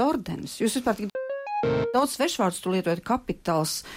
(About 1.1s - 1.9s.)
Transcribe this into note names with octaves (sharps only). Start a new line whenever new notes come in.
C5
C#5
G#5
D#2 A2 C3 A#4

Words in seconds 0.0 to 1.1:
ordenis? Jūs vispār tik